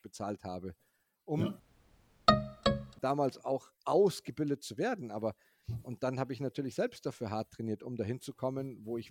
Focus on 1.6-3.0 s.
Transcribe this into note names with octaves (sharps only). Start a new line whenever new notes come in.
D#5
C#5